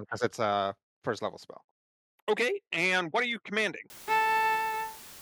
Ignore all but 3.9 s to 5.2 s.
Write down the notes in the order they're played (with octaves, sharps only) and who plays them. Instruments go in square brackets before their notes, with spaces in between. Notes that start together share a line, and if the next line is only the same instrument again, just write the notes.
[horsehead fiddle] A4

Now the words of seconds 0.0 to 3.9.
Because it's a first level spell. Okay, and what are you commanding?